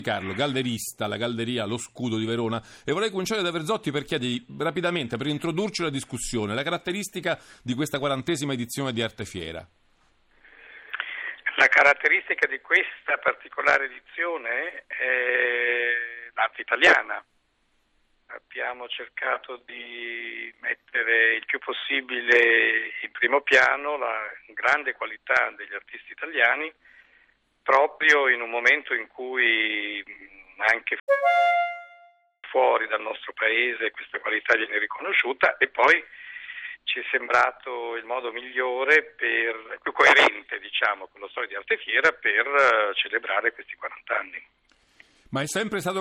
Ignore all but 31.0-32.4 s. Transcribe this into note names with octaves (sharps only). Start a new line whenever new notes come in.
C#5
F5